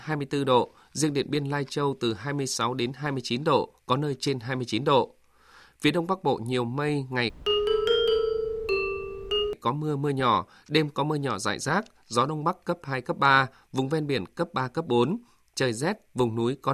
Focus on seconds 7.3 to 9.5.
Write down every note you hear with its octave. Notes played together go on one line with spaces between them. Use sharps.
G#4
A4
A#4
A4
G4
G#4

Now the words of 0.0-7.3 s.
24 độ, riêng Điện Biên Lai Châu từ 26 đến 29 độ, có nơi trên 29 độ. Phía Đông Bắc Bộ nhiều mây, ngày